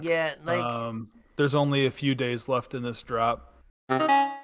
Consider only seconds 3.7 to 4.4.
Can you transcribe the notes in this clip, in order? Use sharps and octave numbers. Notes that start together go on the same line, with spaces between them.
C3
D#4
C#4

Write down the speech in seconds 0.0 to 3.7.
Yeah, like Um, there's only a few days left in this drop.